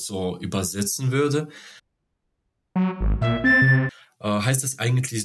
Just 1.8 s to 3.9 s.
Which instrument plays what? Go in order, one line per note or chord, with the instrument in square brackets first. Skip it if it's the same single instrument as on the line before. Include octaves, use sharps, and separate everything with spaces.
[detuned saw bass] F#3
G#1
[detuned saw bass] A#2 [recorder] E5
[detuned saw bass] C4 [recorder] A6
[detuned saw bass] C3